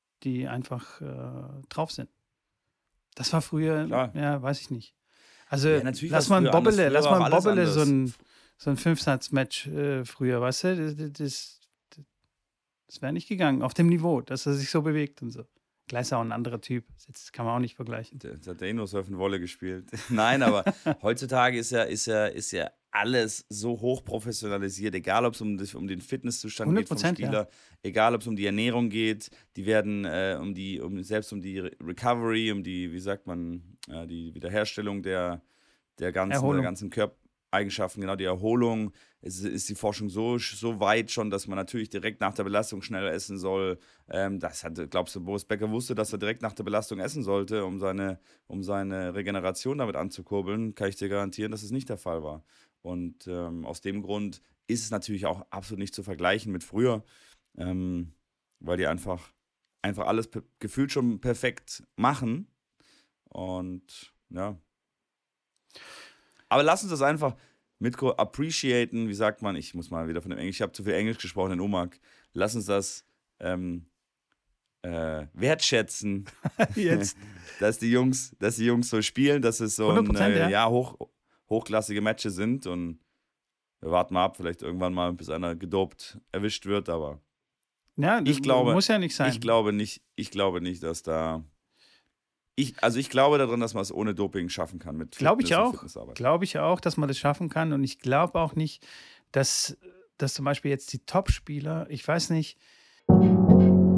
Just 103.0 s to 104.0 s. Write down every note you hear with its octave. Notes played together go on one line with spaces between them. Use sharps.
A1 G2 F#3
F#1 F#2 F#3 C4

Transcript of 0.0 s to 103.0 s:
die einfach äh, drauf sind. Das war früher, Klar. ja, weiß ich nicht. Also ja, lass mal ein Bobbele, lass mal ein Bobbele so ein, so ein Fünfsatz-Match äh, früher, weißt du, das, das, das wäre nicht gegangen, auf dem Niveau, dass er sich so bewegt und so. Auch ein anderer Typ. Das kann man auch nicht vergleichen. Der, der hat eh nur Surfen-Wolle gespielt. Nein, aber heutzutage ist ja, ist, ja, ist ja alles so hochprofessionalisiert, egal ob es um, um den Fitnesszustand geht vom Spieler, ja. egal ob es um die Ernährung geht, die werden äh, um die, um, selbst um die Recovery, um die, wie sagt man, äh, die Wiederherstellung der, der ganzen, der ganzen Körper, Eigenschaften, genau die Erholung. Es ist die Forschung so, so weit schon, dass man natürlich direkt nach der Belastung schnell essen soll. Ähm, das hat, glaubst du, Boris Becker wusste, dass er direkt nach der Belastung essen sollte, um seine, um seine Regeneration damit anzukurbeln? Kann ich dir garantieren, dass es nicht der Fall war. Und ähm, aus dem Grund ist es natürlich auch absolut nicht zu vergleichen mit früher, ähm, weil die einfach, einfach alles gefühlt schon perfekt machen. Und ja. Aber lass uns das einfach mit appreciaten, wie sagt man, ich muss mal wieder von dem Englisch, ich habe zu viel Englisch gesprochen in Omag. Lass uns das ähm, äh, wertschätzen, Jetzt. dass die Jungs, dass die Jungs so spielen, dass es so ein, äh, ja, ja hoch, hochklassige Matches sind und wir warten mal ab, vielleicht irgendwann mal, bis einer gedopt erwischt wird, aber ja, ich glaube, muss ja nicht sein. Ich glaube nicht, ich glaube nicht, dass da ich, also ich glaube daran, dass man es ohne Doping schaffen kann. Mit glaube ich auch. Glaube ich auch, dass man das schaffen kann. Und ich glaube auch nicht, dass, dass zum Beispiel jetzt die Top-Spieler, ich weiß nicht,